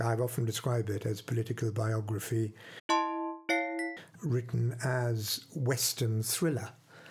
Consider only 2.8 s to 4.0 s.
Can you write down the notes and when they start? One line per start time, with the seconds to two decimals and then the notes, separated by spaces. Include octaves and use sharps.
2.89 E4 D#5 A5 C6
3.49 E4 C#5 F5 C7
3.79 B6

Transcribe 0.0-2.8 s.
I've often described it as political biography